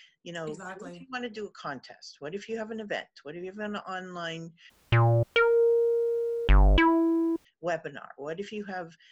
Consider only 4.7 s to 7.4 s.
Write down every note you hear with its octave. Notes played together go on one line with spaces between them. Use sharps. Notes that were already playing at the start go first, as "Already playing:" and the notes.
A#2
A#4
G1
E4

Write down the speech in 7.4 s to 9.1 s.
webinar? What if you have,